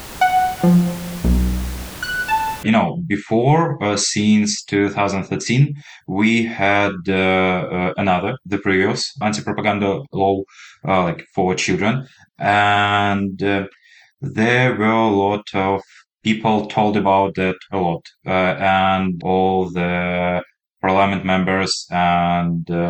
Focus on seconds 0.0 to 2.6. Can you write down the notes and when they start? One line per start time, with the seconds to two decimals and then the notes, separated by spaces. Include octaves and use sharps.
0.21 F#5
0.63 F3
1.24 B1
2.03 F#6
2.28 A5